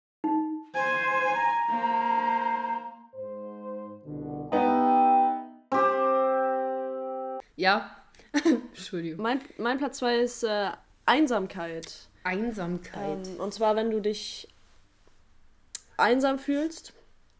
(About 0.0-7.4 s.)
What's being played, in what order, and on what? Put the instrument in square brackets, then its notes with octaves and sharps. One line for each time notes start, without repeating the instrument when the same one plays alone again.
[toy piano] D#4
[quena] C5 [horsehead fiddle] G#5
[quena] A#5
[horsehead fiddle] A#3 C5
[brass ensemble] G#2 C5
C2 B2 D3
[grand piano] B3 D#4 [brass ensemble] G4 E5 G5
[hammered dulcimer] C4 G4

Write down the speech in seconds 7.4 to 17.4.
ja. Entschuldigung. mein, mein Platz 2 ist äh, Einsamkeit. Einsamkeit. Ähm, und zwar, wenn du dich einsam fühlst,